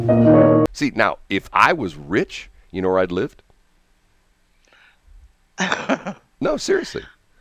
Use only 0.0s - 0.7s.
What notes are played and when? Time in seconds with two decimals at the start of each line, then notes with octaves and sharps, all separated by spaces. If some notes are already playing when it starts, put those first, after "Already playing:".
Already playing: A#2
0.09 A#3 D#5
0.25 D#3
0.33 C#5
0.42 A#3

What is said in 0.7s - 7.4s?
See now if I was rich, you know where I'd lived? no, seriously,